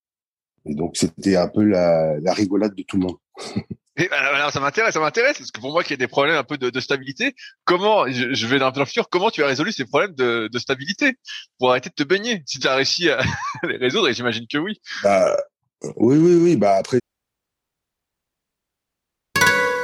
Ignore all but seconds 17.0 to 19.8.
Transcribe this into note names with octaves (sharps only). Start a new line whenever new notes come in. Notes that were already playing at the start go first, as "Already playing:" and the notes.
C#5
B4
C#5